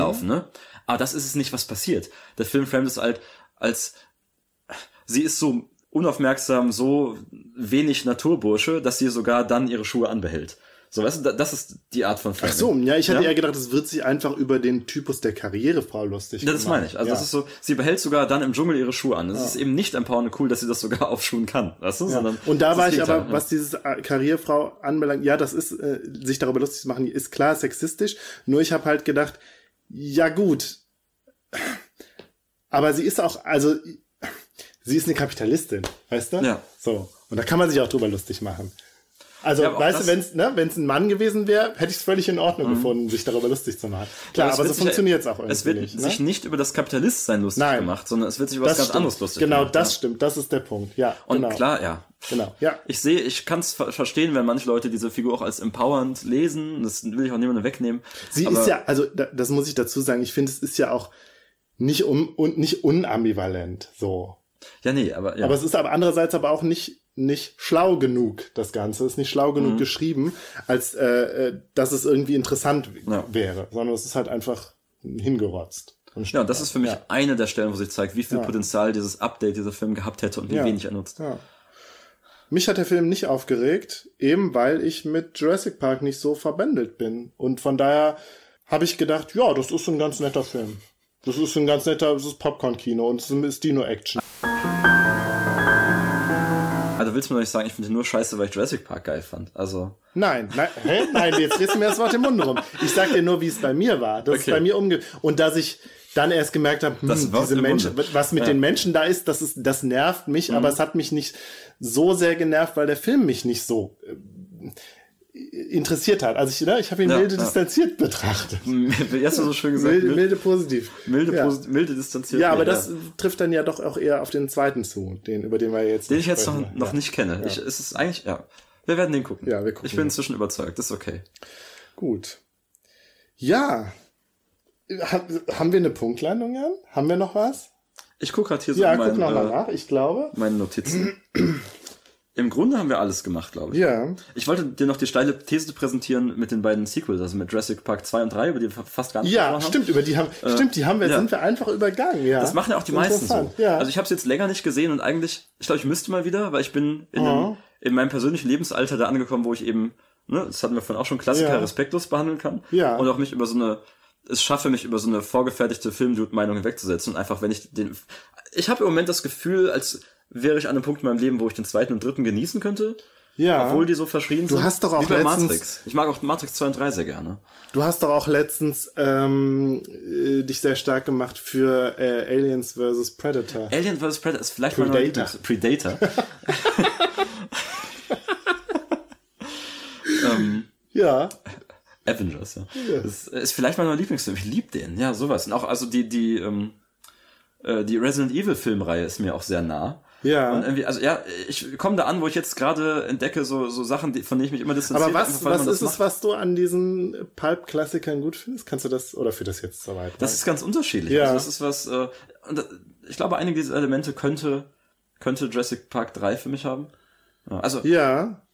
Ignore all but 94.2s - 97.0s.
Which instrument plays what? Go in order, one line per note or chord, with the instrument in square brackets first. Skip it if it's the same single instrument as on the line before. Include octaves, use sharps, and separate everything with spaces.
[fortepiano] A#3 [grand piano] G#6
[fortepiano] F3
[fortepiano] F3 [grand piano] G6
[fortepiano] A2
A2
A#1
[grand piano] G#6
[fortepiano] A2 [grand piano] G6
[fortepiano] F3
A1
E3
E3
A1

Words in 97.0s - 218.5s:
Also willst du mir nicht sagen, ich finde nur scheiße, weil ich Jurassic Park geil fand. Also, Nein, nein, hä? nein, jetzt du mir das Wort im Mund rum. Ich sag dir nur, wie es bei mir war. Das ist Okay. bei mir umge und dass ich dann erst gemerkt habe, hm, diese Menschen, was mit Ja. Mhm. den Menschen da ist, das ist, das nervt mich, aber es hat mich nicht so sehr genervt, weil der Film mich nicht so äh, interessiert hat. Also ich, ne, ich habe ihn Ja, milde ja. distanziert betrachtet. wie hast du so schön gesagt? Milde, Milde, milde positiv. milde, ja. posit- milde distanziert. ja, aber Nee, das trifft dann ja doch auch eher auf den zweiten zu, den über den wir jetzt Den ich jetzt noch, noch nicht kenne. Ich, es ist eigentlich, ja. Wir werden den gucken. Ja, wir gucken Ich bin inzwischen überzeugt. Das ist okay. Gut. Ja. Ha- Haben wir eine Punktlandung, Jan? Haben wir noch was? Ich gucke gerade hier so Ja, in guck noch mal äh, nach. Ich glaube. meine Notizen. Im Grunde haben wir alles gemacht, glaube ich. Ja. Ich wollte dir noch die steile These präsentieren mit den beiden Sequels, also mit Jurassic Park 2 und 3, über die wir fast gar nicht Ja, gesprochen haben. stimmt, über die haben, stimmt, die haben wir, ja. sind wir einfach übergangen, ja. Das machen ja auch die meisten so. Ja. Also ich habe es jetzt länger nicht gesehen und eigentlich, ich glaube, ich müsste mal wieder, weil ich bin in, Ja. einem, in meinem persönlichen Lebensalter da angekommen, wo ich eben, ne, das hatten wir vorhin auch schon, Klassiker Ja. respektlos behandeln kann. Ja. Und auch mich über so eine, es schaffe mich über so eine vorgefertigte Filmdude-Meinung hinwegzusetzen und einfach, wenn ich den, ich habe im Moment das Gefühl, als wäre ich an einem Punkt in meinem Leben, wo ich den zweiten und dritten genießen könnte. Ja. Obwohl die so verschrien Du sind. hast doch auch letztens- Matrix. Ich mag auch Matrix 2 und 3 sehr gerne. Du hast doch auch letztens ähm, äh, dich sehr stark gemacht für äh, Aliens vs. Predator. Alien vs. Predator ist vielleicht mein Predator. Lieblings- Predator. ähm, Ja. Avengers, ja. Das ist vielleicht mein Lieblingsfilm. Ich lieb den. Ja, sowas. Und auch, also die, die, ähm, äh, die Resident Evil Filmreihe ist mir auch sehr nah. Ja. Und irgendwie, also ja, ich komme da an, wo ich jetzt gerade entdecke, so, so Sachen, die, von denen ich mich immer distanziere. Aber was, was ist es, was du an diesen Pulp-Klassikern gut findest? Kannst du das, oder für das jetzt soweit? Das ist ganz unterschiedlich. Ja. Also das ist was, äh, äh, ich glaube, einige dieser Elemente könnte, könnte Jurassic Park 3 für mich haben. Also, ja.